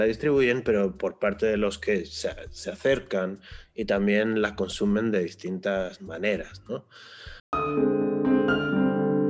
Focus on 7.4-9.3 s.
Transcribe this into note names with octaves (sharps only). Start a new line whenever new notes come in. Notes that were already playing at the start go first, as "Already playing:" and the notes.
D3 D#6
G#3 C4
D3
G#3 C4
D3 F6
G3 C4
D3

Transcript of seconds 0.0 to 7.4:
la distribuyen, pero por parte de los que se, acercan y también la consumen de distintas maneras.